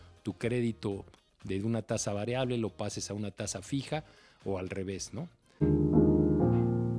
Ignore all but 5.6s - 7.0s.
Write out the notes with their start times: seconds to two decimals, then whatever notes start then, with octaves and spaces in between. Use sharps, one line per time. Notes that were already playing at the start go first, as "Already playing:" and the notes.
Already playing: D#2 D3 F3 G#3 D#4
5.93 D#2 D3 F3 G#3 D#4
6.40 A#2 F3 C4